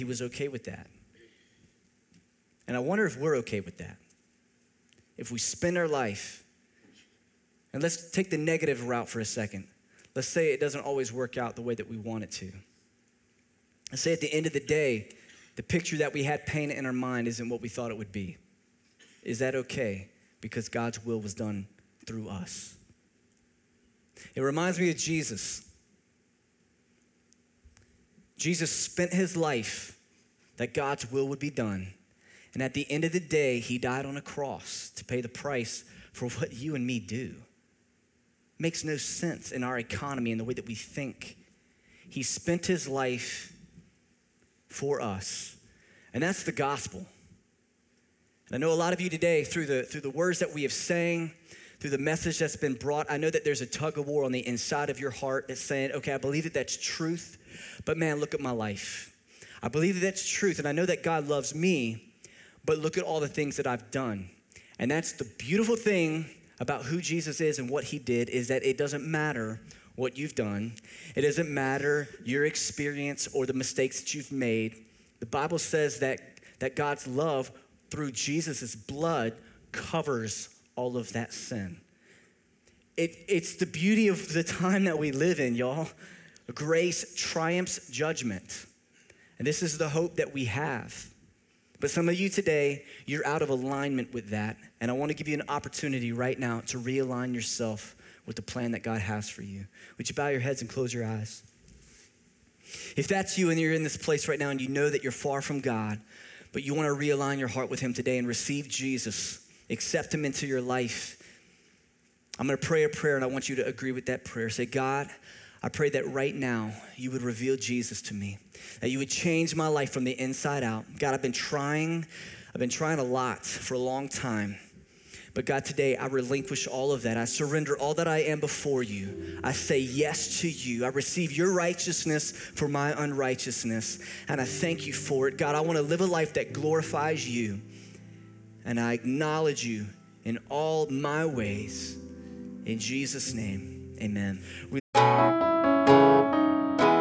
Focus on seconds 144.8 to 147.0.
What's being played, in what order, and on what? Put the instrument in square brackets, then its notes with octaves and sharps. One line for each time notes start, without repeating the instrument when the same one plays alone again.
[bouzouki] B2 A3 C#4
[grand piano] E4
E4
C#4
[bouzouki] C#3 E3 A3 [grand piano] C#4
[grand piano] D#4
[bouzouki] E3 G#3 B3 [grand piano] E4